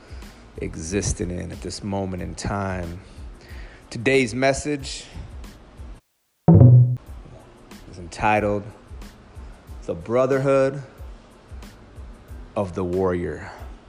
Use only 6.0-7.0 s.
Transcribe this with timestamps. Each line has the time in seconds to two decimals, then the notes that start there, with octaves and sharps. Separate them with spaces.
6.48 E3
6.54 G#2
6.61 B2